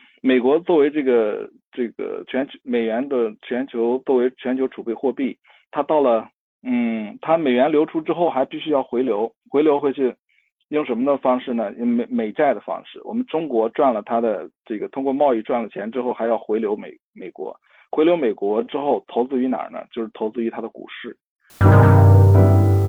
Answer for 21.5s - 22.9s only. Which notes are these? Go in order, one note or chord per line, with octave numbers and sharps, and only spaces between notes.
G2 C3 D#3 G3 B3
G#2
G2
F#2 D3 G3 B3 E4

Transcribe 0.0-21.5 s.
美国作为这个这个全球美元的全球作为全球储备货币，它到了。嗯，它美元流出之后还必须要回流，回流回去用什么的方式呢？用美美债的方式。我们中国赚了它的这个通过贸易赚了钱之后，还要回流美美国，回流美国之后投资于哪儿呢？就是投资于它的股市。